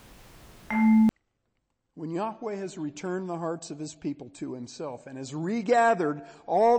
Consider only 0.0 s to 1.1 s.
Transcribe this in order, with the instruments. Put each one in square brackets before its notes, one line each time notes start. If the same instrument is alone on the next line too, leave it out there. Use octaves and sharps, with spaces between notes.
[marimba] A3